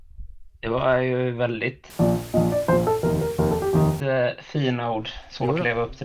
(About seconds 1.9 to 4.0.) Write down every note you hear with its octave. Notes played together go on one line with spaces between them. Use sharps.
A#1 A#2 D5
A#1 A#2 D#5
D5
A#1 A#2 C5
A4
F1 D#2 D#3 A#4
A#4
F1 D#2 D#3 A#4
A4
G4
F1 D#2 D#3 G4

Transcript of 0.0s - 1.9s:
Det var ju väldigt